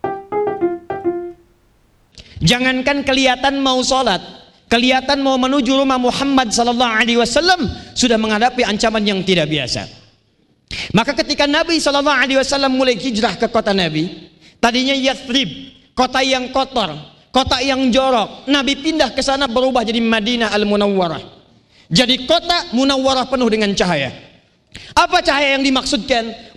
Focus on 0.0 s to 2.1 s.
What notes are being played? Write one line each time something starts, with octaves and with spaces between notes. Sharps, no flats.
G4
G#4
G4
F4
G4
F4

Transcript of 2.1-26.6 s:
Jangankan kelihatan mau sholat, kelihatan mau menuju rumah Muhammad Sallallahu Alaihi Wasallam sudah menghadapi ancaman yang tidak biasa. Maka ketika Nabi Shallallahu Alaihi Wasallam mulai hijrah ke kota Nabi, tadinya Yathrib, kota yang kotor, kota yang jorok, Nabi pindah ke sana berubah jadi Madinah Al Munawwarah. Jadi kota Munawwarah penuh dengan cahaya. Apa cahaya yang dimaksudkan?